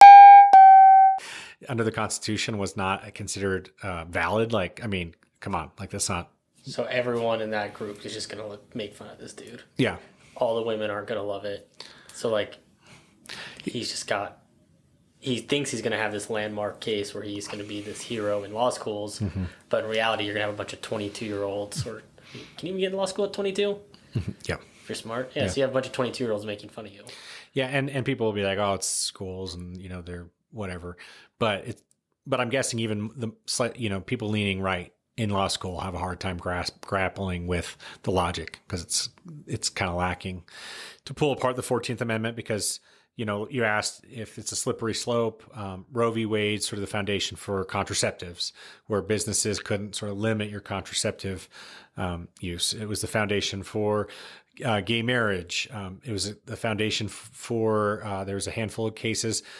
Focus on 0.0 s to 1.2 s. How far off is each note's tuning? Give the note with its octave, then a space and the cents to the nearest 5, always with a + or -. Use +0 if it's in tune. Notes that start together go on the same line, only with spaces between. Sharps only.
G5 +40
G5 -30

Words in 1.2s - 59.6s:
under the Constitution was not considered, uh, valid. Like, I mean, come on, like that's not. So everyone in that group is just going to make fun of this dude. Yeah. All the women aren't going to love it. So like, he's just got he thinks he's going to have this landmark case where he's going to be this hero in law schools, mm-hmm. but in reality, you're going to have a bunch of 22 year olds or can you even get into law school at 22 Yeah. if you're smart. Yeah, so you have a bunch of 22 year olds making fun of you. Yeah, and and people will be like, "Oh, it's schools, and you know they're whatever." But it's but I'm guessing even the slight, you know, people leaning right in law school have a hard time grasp, grappling with the logic because it's it's kind of lacking to pull apart the Fourteenth Amendment because you know you asked if it's a slippery slope. Um, Roe v. Wade sort of the foundation for contraceptives, where businesses couldn't sort of limit your contraceptive um, use. It was the foundation for uh, gay marriage. Um, it was the foundation for uh, there was a handful of cases